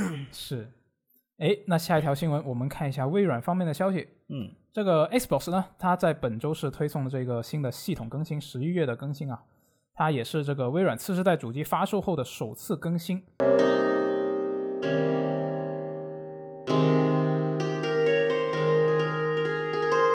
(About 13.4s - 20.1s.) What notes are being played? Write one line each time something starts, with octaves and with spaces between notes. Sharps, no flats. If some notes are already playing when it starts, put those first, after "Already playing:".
Already playing: C3 G3 A#3 C#4
D#4
C3 D#3 G3 A#3 C#4
C3 D#3 G#3
G4
A#4
C#5
C5
D#3 G#3 A#4
G#4
A#4
A#4
G#4
G#4
A#4
C5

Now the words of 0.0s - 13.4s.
是。哎，那下一条新闻，我们看一下微软方面的消息。嗯，这个 Xbox 呢，它在本周是推送了这个新的系统更新，十一月的更新啊，它也是这个微软次世代主机发售后的首次更新。